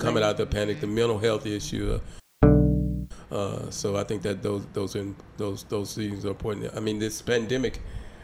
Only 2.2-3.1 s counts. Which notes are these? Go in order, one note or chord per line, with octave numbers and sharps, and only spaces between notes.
B1 D3